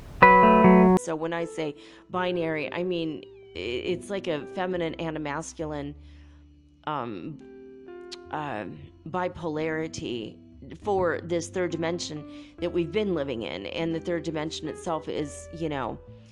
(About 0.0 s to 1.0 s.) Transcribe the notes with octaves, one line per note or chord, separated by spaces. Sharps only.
F#3 B4
A3
F#3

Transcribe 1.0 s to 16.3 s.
So when I say binary, I mean it's like a feminine and a masculine um, uh, bipolarity for this third dimension that we've been living in. And the third dimension itself is, you know,